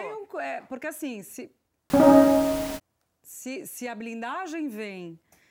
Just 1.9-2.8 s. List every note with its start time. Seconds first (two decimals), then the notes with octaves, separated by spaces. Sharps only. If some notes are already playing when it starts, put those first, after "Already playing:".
1.94 C#4
2.00 D#4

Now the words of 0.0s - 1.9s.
Ganham, é, porque assim, se,